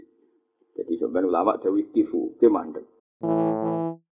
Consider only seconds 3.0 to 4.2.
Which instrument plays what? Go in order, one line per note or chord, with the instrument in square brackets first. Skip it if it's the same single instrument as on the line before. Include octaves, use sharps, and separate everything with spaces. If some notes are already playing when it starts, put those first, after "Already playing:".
[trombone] A2 [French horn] E3
[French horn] E3